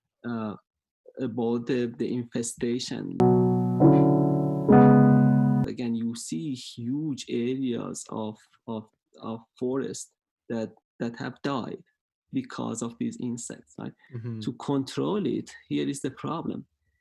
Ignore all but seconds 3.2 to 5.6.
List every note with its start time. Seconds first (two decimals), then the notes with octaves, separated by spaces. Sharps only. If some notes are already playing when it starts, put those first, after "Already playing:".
Already playing: B2 F#3 B3
3.80 D3 F#3 C#4 E4
4.68 C#3 G#3 B3